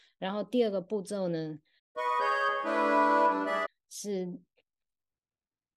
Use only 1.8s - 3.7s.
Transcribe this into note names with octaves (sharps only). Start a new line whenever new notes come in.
B4 D#5 C#6
G#4 C#5 G6
A3 D4 E4 B4
G3 D4
G#4 D5 E5 F#6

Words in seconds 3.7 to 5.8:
是